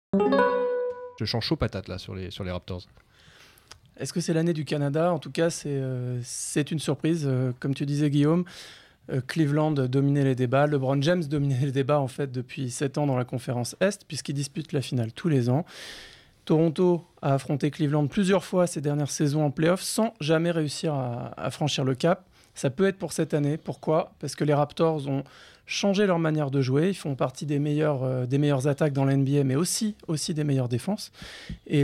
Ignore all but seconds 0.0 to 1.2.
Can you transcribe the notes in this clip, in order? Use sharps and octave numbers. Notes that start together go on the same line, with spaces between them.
G3
G#4
C4
C#5
B4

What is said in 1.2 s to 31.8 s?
te change chaud patate là sur les, sur les Raptors. Est-ce que c'est l'année du Canada? En tout cas, c'est euh, une surprise. Euh, comme tu disais, Guillaume, euh, Cleveland dominait les débats. LeBron James dominait les débats en fait depuis 7 ans dans la conférence Est, puisqu'il dispute la finale tous les ans. Toronto a affronté Cleveland plusieurs fois ces dernières saisons en playoff sans jamais réussir à, franchir le cap. Ça peut être pour cette année. Pourquoi? Parce que les Raptors ont changé leur manière de jouer. Ils font partie des meilleures, euh, des meilleures attaques dans l'NBA, mais aussi, aussi des meilleures défenses. Et